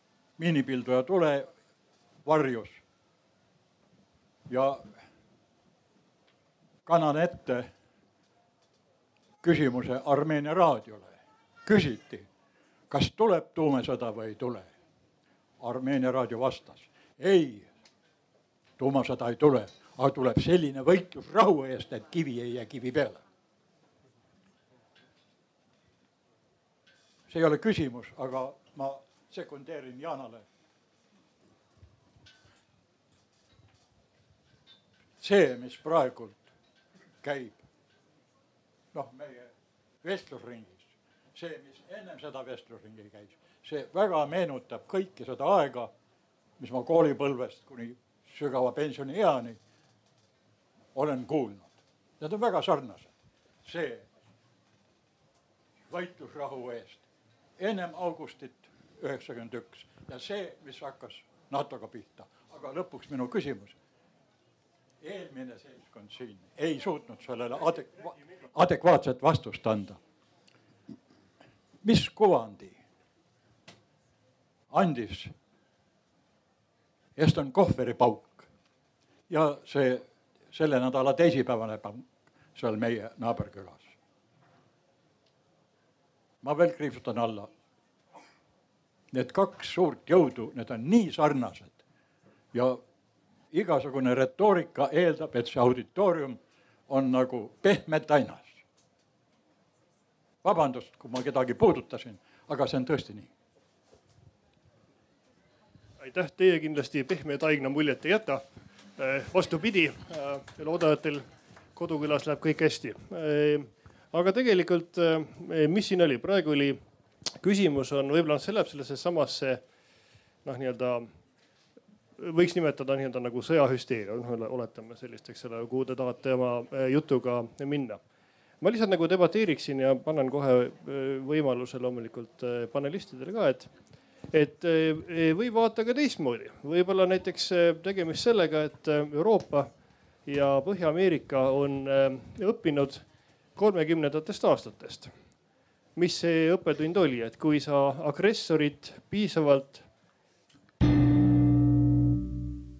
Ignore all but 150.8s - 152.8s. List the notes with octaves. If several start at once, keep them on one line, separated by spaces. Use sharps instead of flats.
B1 F#3 D4